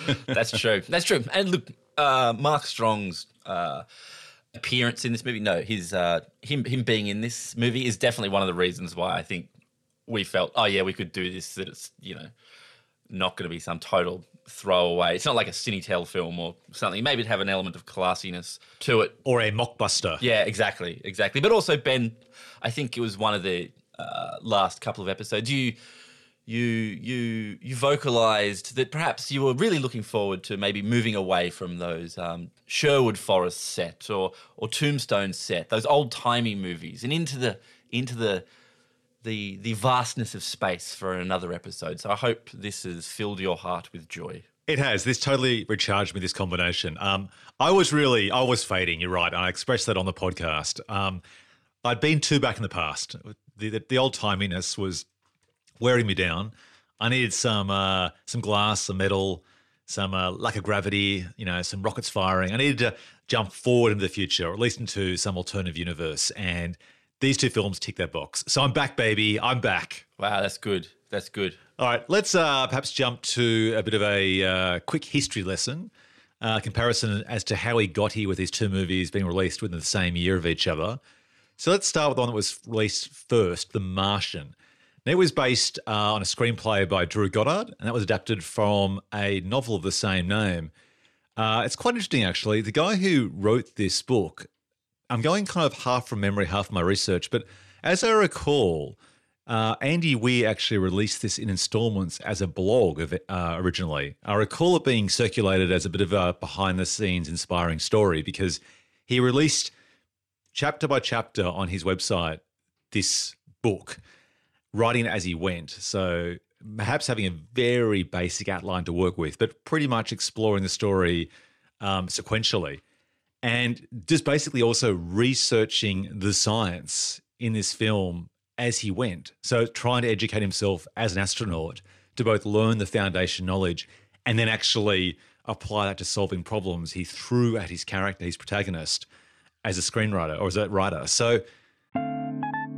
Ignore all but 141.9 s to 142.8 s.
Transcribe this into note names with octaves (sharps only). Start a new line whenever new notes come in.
D3 A3 C4 F5
G#5
A5